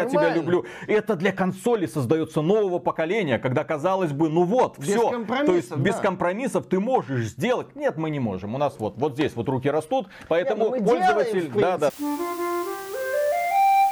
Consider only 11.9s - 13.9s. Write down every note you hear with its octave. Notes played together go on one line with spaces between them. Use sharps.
D4
F4
F4
G4
C5
D5
F5
G5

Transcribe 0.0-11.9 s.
я тебя люблю. Это для консоли создается нового поколения, когда казалось бы, ну вот, все. То есть да. без компромиссов ты можешь сделать. Нет, мы не можем. У нас вот, вот здесь вот руки растут, поэтому Нет, ну пользователь, делаем, да, да,